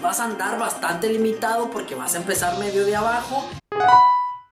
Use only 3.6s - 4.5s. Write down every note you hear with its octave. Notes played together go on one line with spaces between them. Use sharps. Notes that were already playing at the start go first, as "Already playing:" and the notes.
G#4
F#5
B5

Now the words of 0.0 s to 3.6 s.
vas a andar bastante limitado porque vas a empezar medio de abajo